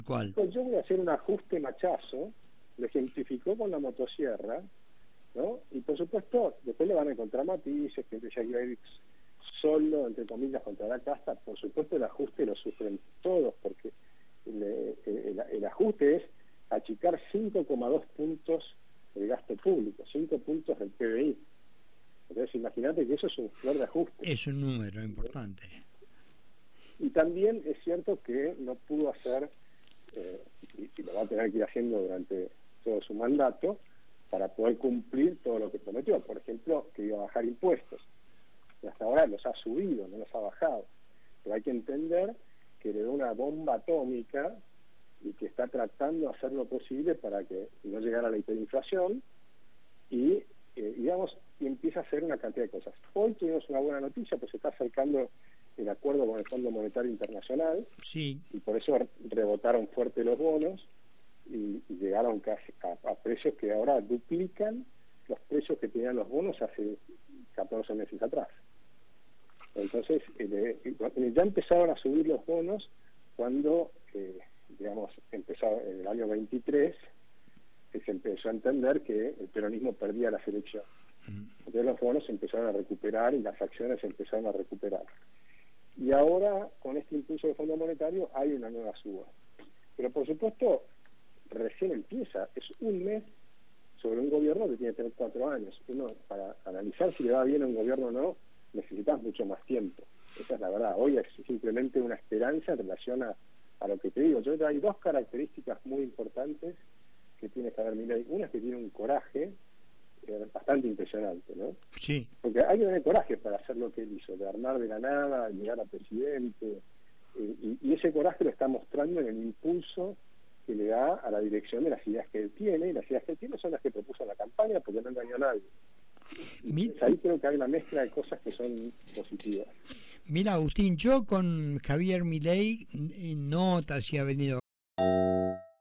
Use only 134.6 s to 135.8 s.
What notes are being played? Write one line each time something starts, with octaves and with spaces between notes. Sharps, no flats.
F#2 E5 G5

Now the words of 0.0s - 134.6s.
cual. yo voy a hacer un ajuste machazo, lo ejemplificó con la motosierra, ¿no? Y por supuesto, después le van a encontrar matices, que ya solo, entre comillas, contra la casta, por supuesto el ajuste lo sufren todos, porque el, ajuste es achicar 5,2 puntos del gasto público, 5 puntos del PBI. Entonces imagínate que eso es un flor de ajuste. Es un número importante. Y también es cierto que no pudo hacer, eh, y, lo va a tener que ir haciendo durante todo su mandato, para poder cumplir todo lo que prometió. Por ejemplo, que iba a bajar impuestos y hasta ahora los ha subido, no los ha bajado. Pero hay que entender que le da una bomba atómica y que está tratando de hacer lo posible para que no llegara a la hiperinflación y, eh, digamos, y empieza a hacer una cantidad de cosas. Hoy tuvimos una buena noticia, pues se está acercando el acuerdo con el Fondo Monetario Internacional sí. y por eso rebotaron fuerte los bonos y, llegaron casi a precios que ahora duplican los precios que tenían los bonos hace 14 meses atrás. Entonces, ya empezaron a subir los bonos cuando, eh, digamos, empezó en el año 23, que se empezó a entender que el peronismo perdía la selección. Mm. Entonces los bonos se empezaron a recuperar y las acciones se empezaron a recuperar. Y ahora, con este impulso del Fondo Monetario, hay una nueva suba. Pero por supuesto, recién empieza, es un mes sobre un gobierno que tiene que tener cuatro años. Uno, para analizar si le va bien a un gobierno o no, necesitas mucho más tiempo. Esa es la verdad. Hoy es simplemente una esperanza en relación a, lo que te digo. Yo creo que hay dos características muy importantes que tiene Javier Milei. Una es que tiene un coraje eh, bastante impresionante, ¿no? Sí. Porque hay que tener coraje para hacer lo que él hizo, de armar de la nada, llegar a presidente. Eh, y, ese coraje lo está mostrando en el impulso que le da a la dirección de las ideas que él tiene, y las ideas que él tiene son las que propuso en la campaña porque no engañó a nadie ahí creo que hay una mezcla de cosas que son positivas. Mira, Agustín, yo con Javier Milei notas y ha venido